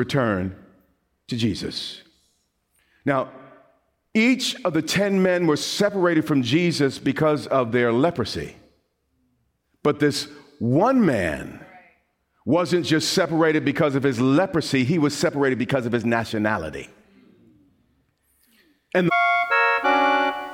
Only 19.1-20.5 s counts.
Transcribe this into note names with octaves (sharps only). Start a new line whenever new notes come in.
F5 C#6
A#4 C#5 E6
C#4 D4 F#4 D6 F#6